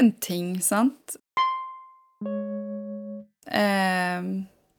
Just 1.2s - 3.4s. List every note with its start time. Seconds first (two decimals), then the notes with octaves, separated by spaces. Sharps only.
1.37 C6
2.21 G#3 C#5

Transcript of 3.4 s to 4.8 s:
Eh,